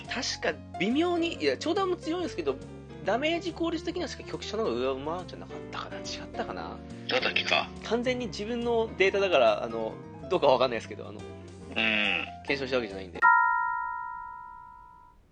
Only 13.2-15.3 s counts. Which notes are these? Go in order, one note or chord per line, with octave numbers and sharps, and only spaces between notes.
A#5 B5 E6 F6 A#6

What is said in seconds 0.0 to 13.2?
確か微妙にいや長弾も強いんですけどダメージ効率的にはしか局者の方が上回るんじゃなかったかな。違ったかな。どうだっけか。完全に自分のデータだからあのどうかわかんないですけどあのうん。検証したわけじゃないんで。